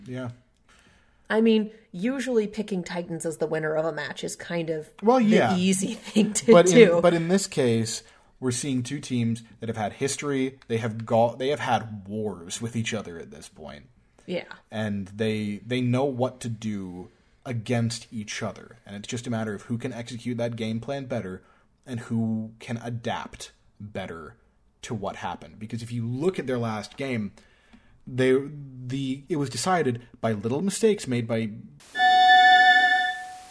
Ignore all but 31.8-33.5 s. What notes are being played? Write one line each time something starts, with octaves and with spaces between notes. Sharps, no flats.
F#5 A6